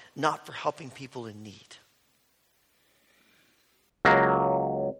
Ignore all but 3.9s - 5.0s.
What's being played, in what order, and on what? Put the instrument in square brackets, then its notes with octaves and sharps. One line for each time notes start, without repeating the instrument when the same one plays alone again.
[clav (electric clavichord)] C#2 F#3 A#3